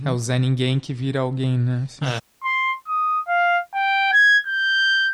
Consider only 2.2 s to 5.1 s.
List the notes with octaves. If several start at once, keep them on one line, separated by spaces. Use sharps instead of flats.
C6
D#6
F5
G5
G#6
G6